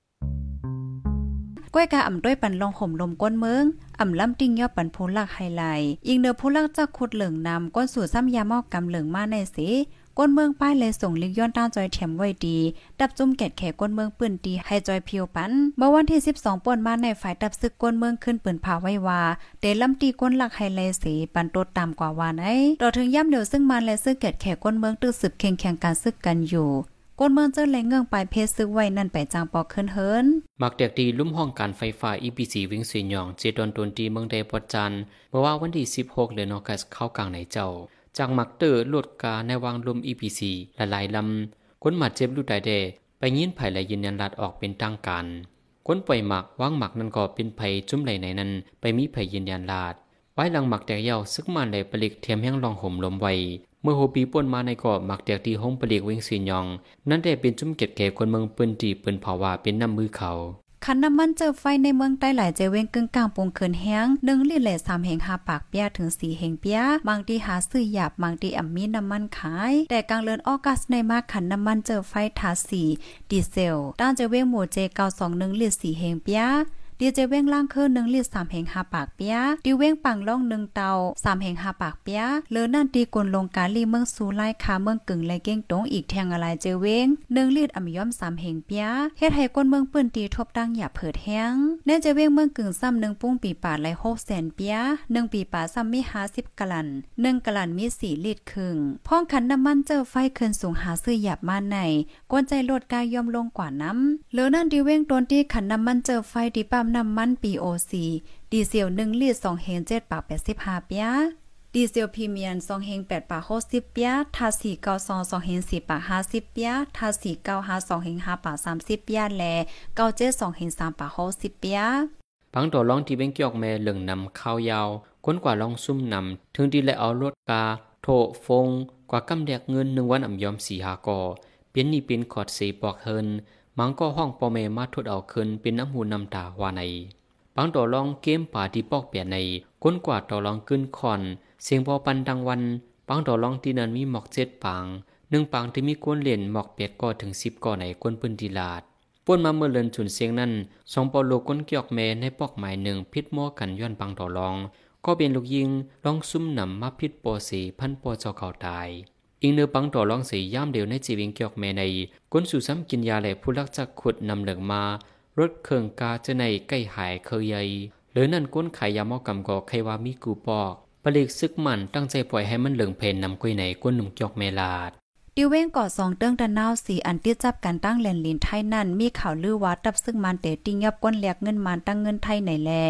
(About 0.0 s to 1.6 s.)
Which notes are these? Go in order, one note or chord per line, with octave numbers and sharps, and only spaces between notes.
C#2
C3
C#2 G#3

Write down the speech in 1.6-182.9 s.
ก้อยกาอ่ำด้วยปันลองห่มลมก้นเมืองอ่ำลำติ้งยอดปันผู้ลักไฮไลท์อิงเนอผู้ลักจะขุดเหลืองนำก้นสู่ซ้ำยาหมอกกำเหลืองมาในสีก้นเมืองป้ายเลยส่งลิกย้อนต้านจอยแถมไว้ดี ดับจุ่มแกดแขกก้นเมืองปืนตีให้จอยเพียวปันเมื่อวันที่ 12ป่วนมาในฝ่ายดับซึกก้นเมืองขึ้นปืนผาไว้ว่า เดลำตีก้นหลักไฮไลสีปันโตดตามกว่าว่าไหนต่อถึงย่ำเดียวซึ่งมันและซึกแกดแขกก้นเมืองตื้อสืบเข่งแข่งการซึกกันอยู่ก้นเมืองเจอแรงเงื่องปลายเพชรซึกไว้นั่นไปจางปอกขึ้นเฮิรน มักแดกดีลุ่มห้องการไฟฟ้า EPC วิ่งสวยหยองเจดอนตนตีเมืองใดปอดจัน เมื่อว่าวันที่ 16เดือนออกัสเข้ากลางในเจ้า จากมักเตอร์ลดกาในวางลม EPC ละลายลำคนหมัดเจ็บลูกไดเดไปยินไผ่และยืนยันลัดออกเป็นทางการคนปล่อยหมักวางหมักนั่นก็เป็นไผ่จุ่มไหลในนั้น ไปมีไผ่ยืนยันลาดไว้หลังหมักแตกเยาซึกมันเลยผลิกเทียมแห้งลองห่มลมไว้เมื่อโฮปีป่นมาในเกาะหมักแตกที่ห้องผลิกเวงสียองนั่นได้เป็นจุ่มเก็ดแก่คนเมืองปืนตีปืนเผาว่าเป็นน้ำมือเขาคันน้ำมันเจอไฟในเมืองใต้หลายเจเวงกึ่งกลางปงเขินแห้งหนึ่งลิตรและสามแห่งหาปากเปียถึงสี่แห่งเปียบางที่หาซื้อหยาบบางที่อ่ำมีน้ำมันขาย แต่กลางเลือนออกัสในมากขันน้ำมันเจอไฟทาสีดีเซลด้านเจเวงหมู่เจเก้าสองหนึ่งลิตรสี่แห่งเปียดีเจเว้งล่างเคือหนึ่งลิตรสามแห่งห้าปากเปียดีเว้งปังล่องหนึ่งเตาสามแห่งห้าปากเปียเลือนั่นตีกลลงกาลีเมืองสูไล่คาเมืองกึ่งแลเก้งตงอีกแทงอะไรเจเว้งหนึ่งลิตรอ่ำย่อมสามแห่งเปียเฮ็ดให้ก้นเมืองปืนตีทบดังอย่าเผิดแห้งเน่เจเว้งเมืองกึ่งซ้ำหนึ่งปุ้งปีป่าไลหกแสนเปียหนึ่งปีป่าซ้ำมีห้าสิบกลันหนึ่งกลันมีสี่ลิตรครึ่งพ้องขันน้ำมันเจอไฟเคินสูงหาซื้อหยาบมาใน ก้นใจโลดกายย่อมลงกว่าน้ำเลือนั่นดีเว้งตนที่ขันน้ำมันเจอไฟดีปั๊มน้ำมันปี OC ดีเซล1ลิตร2เฮน7ปาก 85เปีย ดีเซลพรีเมียม2เฮง8ปาก60เปียทาสี 92 2เฮง4ปาก50เปียทาสี 95 2เฮง5ปาก30เปียและ 97 2เฮง3ปาก60เปีย พังตัวลองที่เป็นเกี่ยวกแม่เหลืองนำข้าวยาวก้นกว่าลองซุ่มนำถึงดีและเอารถกาโถฟงกว่ากำแดกเงินหนึ่งวันอ่ำยอมสีหากอเปลี่ยนนี่เป็นขอดสีปอกเฮินมังก็ห้องปอเมมาทุดเอาคืนเป็นน้ำหูน้ำตาวาในบางต่อลองเกมป่าที่ปอกเปียในก้นกว่าต่อลองขึ้นคอนเสียงพอปันดังวันบางต่อลองที่นั้นมีหมอกเจ็ดปางหนึ่งปางที่มีก้นเหรียญหมอกเปียดก็ถึงสิบก่อในก้นปืนดีลาดป่นมาเมื่อเลินจุนเสียงนั้นสองปอโลก้นเกียกแม่ในปอกหมายหนึ่งพิษมัวกันย้อนบางต่อลองก็เป็นลูกยิงลองซุ่มหนำมาพิษปอสีพันปอเจ้าเก่าตายอิงเนือปังต่อรองสีย่ามเดียวในจีวิงเกียกแม่ในก้นสู่ซ้ำกินยาแหล่ผู้ลักจักขุดนำเหลืองมารถเครื่องกาจะในใกล้หายเคยใหญ่หรือนั่นก้นขายยามอกำกอใครว่ามีกูปอกผลิกซึกมันตั้งใจปล่อยให้มันเหลืองเพนนำกุ้ยไหนก้นหนุ่มเกียกเมลาดดิเว้งก่อสองเติ้งตะนาวสีอันติดจับกันตั้งแหลนลินไทยนั่นมีข่าวลือว่าตับซึ่งมันเตติ้งยับก้นแลกเงินมันตั้งเงินไทยไหนแล